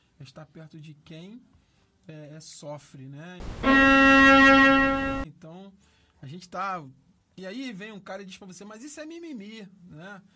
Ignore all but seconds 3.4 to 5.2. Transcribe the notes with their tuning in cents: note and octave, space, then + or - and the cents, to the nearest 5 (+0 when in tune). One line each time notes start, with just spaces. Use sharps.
C#4 -35